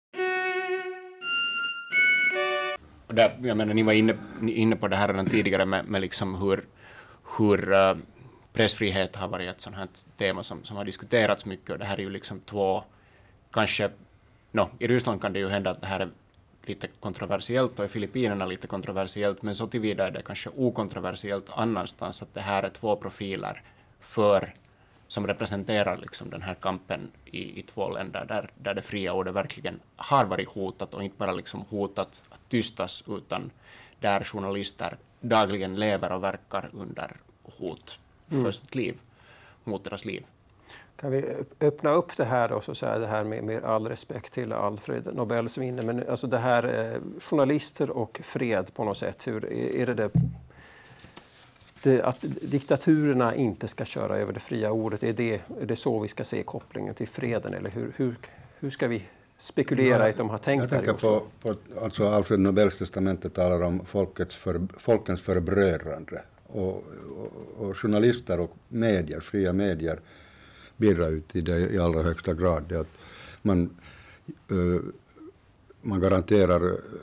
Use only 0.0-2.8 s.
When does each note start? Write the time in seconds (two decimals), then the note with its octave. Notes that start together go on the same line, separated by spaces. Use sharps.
0.15 F#4
1.24 F6
1.93 F#6 C#7
2.33 F#4 D5